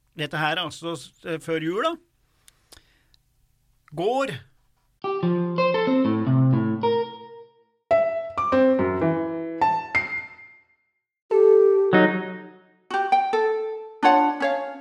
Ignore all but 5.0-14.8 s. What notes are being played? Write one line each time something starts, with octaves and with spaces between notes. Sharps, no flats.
G4
F3
C5
A4
C4
A2
C3
A2
A#4
E5
D6
C4
F#2
E3
A5
C7
G4 A4
F#3 D#4
F#4 G4
G5
A4
D4 F4 C#5 F#5
C#4 C#5 F5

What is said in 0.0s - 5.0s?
dette her altså før jul, da, går